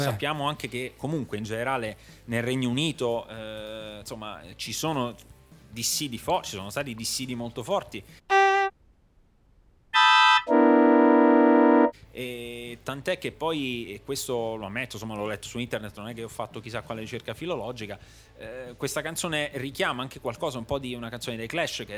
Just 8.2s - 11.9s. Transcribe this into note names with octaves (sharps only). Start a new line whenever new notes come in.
G4
A5 B5 D#6 E6 G6 A6
B3 D4 E4 A#4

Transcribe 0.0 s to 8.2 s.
sappiamo anche che comunque in generale nel Regno Unito eh, insomma, ci sono dissidi forti, ci sono stati dissidi molto forti